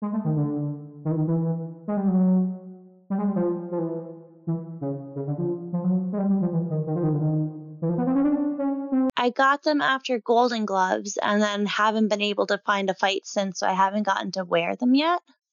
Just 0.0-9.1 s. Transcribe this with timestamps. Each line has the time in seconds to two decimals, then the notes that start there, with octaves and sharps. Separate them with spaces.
0.02 G#3
0.13 A3
0.25 D#3
0.36 D3
1.05 D#3
1.11 E3
1.16 D#3
1.27 E3
1.88 G#3
1.97 G3
2.08 F#3
3.10 G3
3.18 G#3
3.27 G3
3.36 F3
3.71 F3
3.78 E3
4.47 E3
4.81 C#3
5.16 C#3
5.27 D3
5.38 F3
5.73 F3
5.84 F#3
6.13 G#3
6.18 G3
6.30 G3
6.41 F3
6.52 E3
6.70 D#3
6.87 D#3
6.96 F3
7.03 D#3
7.12 D3
7.20 D#3
7.82 E3
7.89 F3
7.98 B3
8.07 C4
8.15 C#4
8.24 D4
8.58 C#4
8.92 C4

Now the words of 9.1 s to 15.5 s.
I got them after Golden Gloves and then haven't been able to find a fight since, so I haven't gotten to wear them yet.